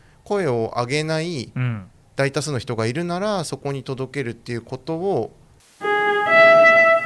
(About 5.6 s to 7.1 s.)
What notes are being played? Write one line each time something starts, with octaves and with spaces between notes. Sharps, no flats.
G#4
E5